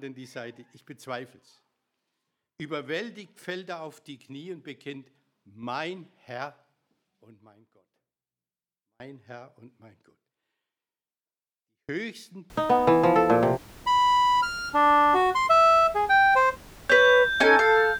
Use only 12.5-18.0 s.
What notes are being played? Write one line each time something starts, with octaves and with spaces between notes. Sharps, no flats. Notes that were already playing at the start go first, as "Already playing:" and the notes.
D#4
B3
E3
F3
A4
A#2
C3
B5
F6
D4
F#4
C6
E5
G#4
G5
C5
B4 C#5 G6
C#4 D#4 A4 G#5
F5